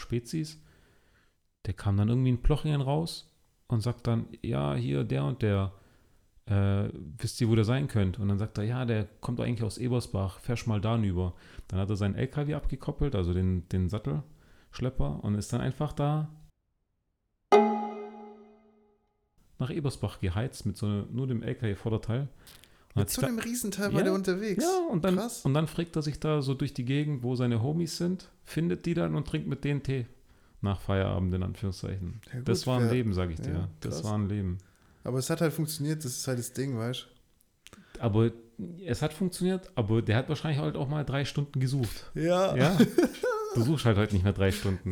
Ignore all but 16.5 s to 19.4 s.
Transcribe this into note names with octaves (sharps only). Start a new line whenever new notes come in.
A3 G#4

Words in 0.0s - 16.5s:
Spezies. Der kam dann irgendwie in Plochingen raus und sagt dann, ja, hier der und der, äh, wisst ihr, wo der sein könnte? Und dann sagt er, ja, der kommt eigentlich aus Ebersbach, fährst mal da hinüber. Dann hat er seinen LKW abgekoppelt, also den, den Sattelschlepper, und ist dann einfach da